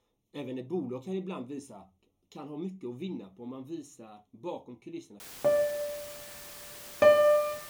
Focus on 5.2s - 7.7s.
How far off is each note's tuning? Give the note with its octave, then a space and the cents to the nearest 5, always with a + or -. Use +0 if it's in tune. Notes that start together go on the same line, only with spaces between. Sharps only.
D5 -5
D5 +20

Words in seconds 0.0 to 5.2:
Även ett bolag kan ibland visa, kan ha mycket att vinna på om man visar bakom kulisserna.